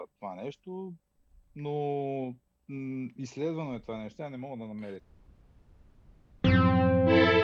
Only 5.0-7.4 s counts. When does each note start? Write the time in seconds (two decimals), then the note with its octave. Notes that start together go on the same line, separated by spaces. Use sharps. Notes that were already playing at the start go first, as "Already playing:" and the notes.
6.44 F#2 A2 F3 C4
7.05 E4 A4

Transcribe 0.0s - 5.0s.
това нещо, но изследвано е това нещо, я не мога да намеря.